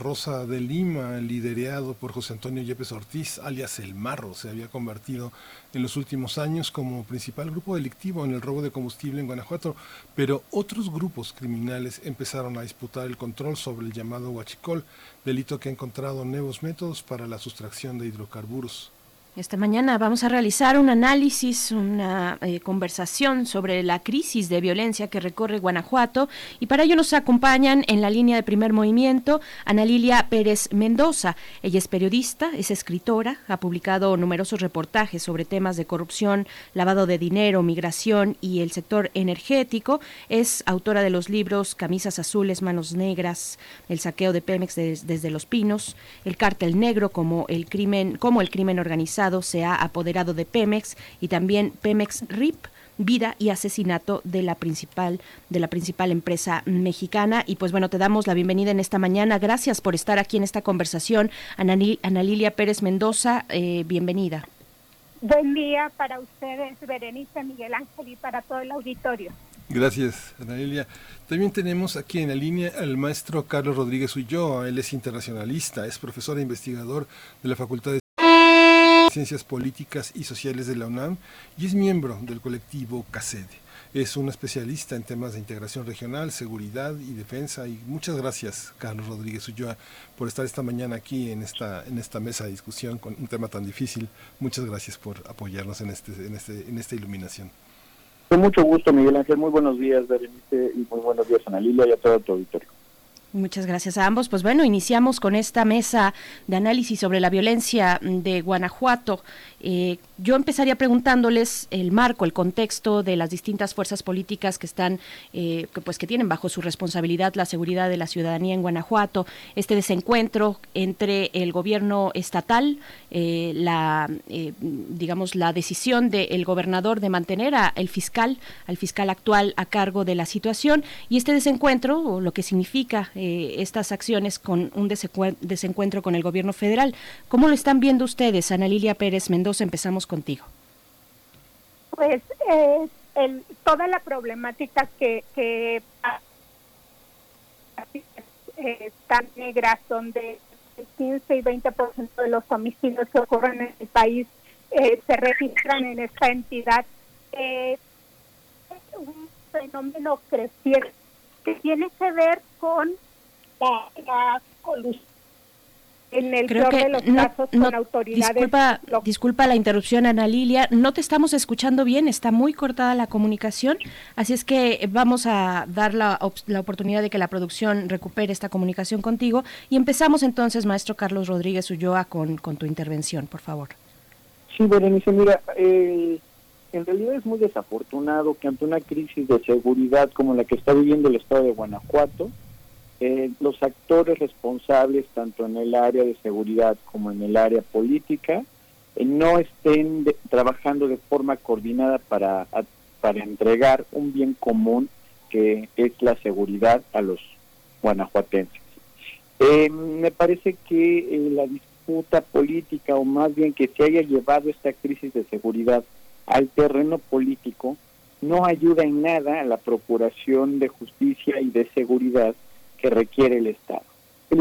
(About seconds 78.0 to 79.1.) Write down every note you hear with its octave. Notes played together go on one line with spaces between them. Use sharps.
E4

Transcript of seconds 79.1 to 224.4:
Ciencias Políticas y Sociales de la UNAM y es miembro del colectivo CACEDE. Es un especialista en temas de integración regional, seguridad y defensa. Y muchas gracias, Carlos Rodríguez Ulloa, por estar esta mañana aquí en esta, en esta mesa de discusión con un tema tan difícil. Muchas gracias por apoyarnos en, este, en, este, en esta iluminación. Con mucho gusto, Miguel Ángel. Muy buenos días, Berenice, y muy buenos días, Ana Lilia, y a todo tu auditorio. Muchas gracias a ambos. Pues bueno, iniciamos con esta mesa de análisis sobre la violencia de Guanajuato. Eh, yo empezaría preguntándoles el marco, el contexto de las distintas fuerzas políticas que están, eh, que, pues que tienen bajo su responsabilidad la seguridad de la ciudadanía en Guanajuato. Este desencuentro entre el gobierno estatal, eh, la, digamos, la decisión del gobernador de mantener al fiscal, al fiscal actual a cargo de la situación y este desencuentro, o lo que significa estas acciones con un desencuentro con el gobierno federal. ¿Cómo lo están viendo ustedes, Ana Lilia Pérez Mendoza? Empezamos contigo. Pues eh, el, toda la problemática que, que eh, tan negra son de 15 y 20% de los homicidios que ocurren en el país eh, se registran en esta entidad. es un fenómeno creciente que tiene que ver con la, en el Creo que de los casos con autoridades. Disculpa, disculpa la interrupción, Ana Lilia. No te estamos escuchando bien, está muy cortada la comunicación, así es que vamos a dar la, la oportunidad de que la producción recupere esta comunicación contigo. Y empezamos entonces, maestro Carlos Rodríguez Ulloa, con, con tu intervención, por favor. Sí, Berenice, mira, eh, en realidad es muy desafortunado que ante una crisis de seguridad como la que está viviendo el estado de Guanajuato, eh, los actores responsables, tanto en el área de seguridad como en el área política, eh, no estén trabajando de forma coordinada para, para entregar un bien común que es la seguridad a los guanajuatenses. Eh, me parece que la disputa política, o más bien que se haya llevado esta crisis de seguridad al terreno político, no ayuda en nada a la procuración de justicia y de seguridad que requiere el Estado. El